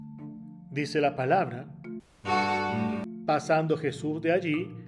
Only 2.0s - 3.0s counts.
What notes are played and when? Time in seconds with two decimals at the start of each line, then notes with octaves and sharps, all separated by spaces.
2.24 G2 F#4 A4
2.67 A2 G3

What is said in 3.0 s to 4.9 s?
pasando Jesús de allí,